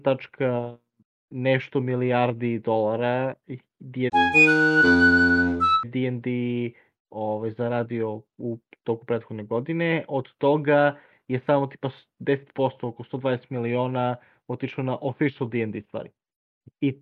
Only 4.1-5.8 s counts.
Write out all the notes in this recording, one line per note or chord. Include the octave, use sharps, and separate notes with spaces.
F2 G#5
D#3 D#7
F#6
F2
E6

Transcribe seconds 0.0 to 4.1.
tačka nešto milijardi dolara je